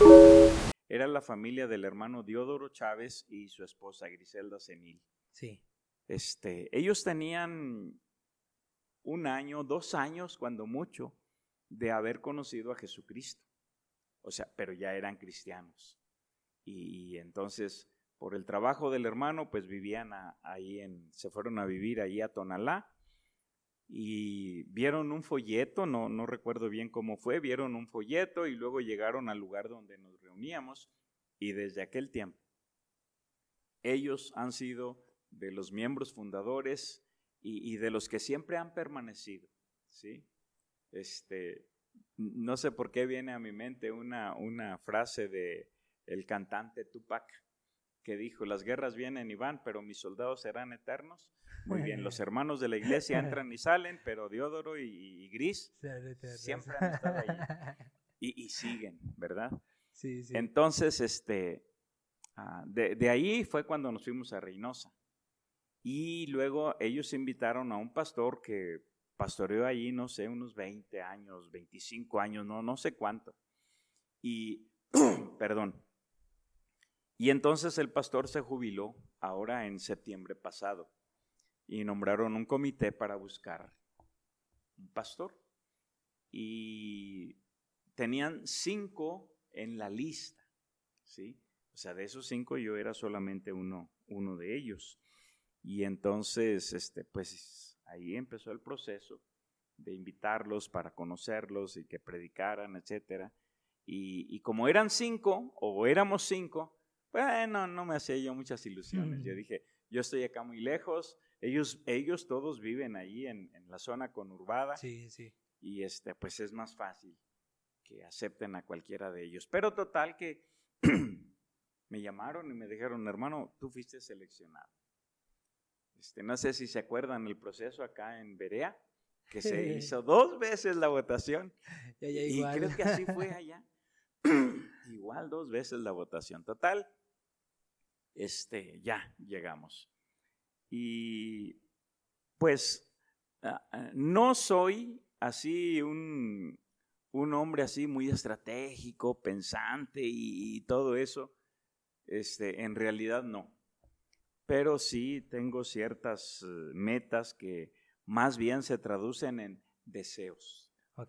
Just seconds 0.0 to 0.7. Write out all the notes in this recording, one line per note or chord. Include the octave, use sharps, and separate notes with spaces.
E4 G#4 C#5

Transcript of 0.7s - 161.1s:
era la familia del hermano Diodoro Chávez y su esposa Griselda Senil. Sí. Este, ellos tenían un año, dos años, cuando mucho, de haber conocido a Jesucristo. O sea, pero ya eran cristianos. Y, entonces, por el trabajo del hermano, pues vivían ahí en, se fueron a vivir ahí a Tonalá y vieron un folleto, no recuerdo bien cómo fue, vieron un folleto y luego llegaron al lugar donde nos reuníamos y desde aquel tiempo ellos han sido de los miembros fundadores y, de los que siempre han permanecido, ¿sí? Este, no sé por qué viene a mi mente una, una frase de el cantante Tupac que dijo, las guerras vienen y van, pero mis soldados serán eternos. Muy bien, los hermanos de la iglesia entran y salen, pero Diodoro y, Gris siempre han estado ahí. Y, siguen, ¿verdad? Sí, sí. Entonces, este, ah, de, de, ahí fue cuando nos fuimos a Reynosa. Y luego ellos invitaron a un pastor que pastoreó allí, no sé, unos 20 años, 25 años, no, no sé cuánto. Y, perdón. Y entonces el pastor se jubiló ahora en septiembre pasado y nombraron un comité para buscar un pastor. Y tenían cinco en la lista, ¿sí? O sea, de esos cinco yo era solamente uno, uno de ellos. Y entonces, este, pues ahí empezó el proceso de invitarlos para conocerlos y que predicaran, etc. Y, como eran cinco, o éramos cinco, bueno, no me hacía yo muchas ilusiones. Yo dije, yo estoy acá muy lejos, ellos, ellos todos viven ahí en, en la zona conurbada. Sí, sí. Y este, pues es más fácil que acepten a cualquiera de ellos. Pero total que me llamaron y me dijeron, hermano, tú fuiste seleccionado. Este, no sé si se acuerdan el proceso acá en Berea, que se hizo dos veces la votación. y creo que así fue allá. igual dos veces la votación. Total, este, ya llegamos. Y pues no soy así un, un hombre así muy estratégico, pensante y, y todo eso. Este, en realidad no pero sí tengo ciertas eh, metas que más bien se traducen en deseos.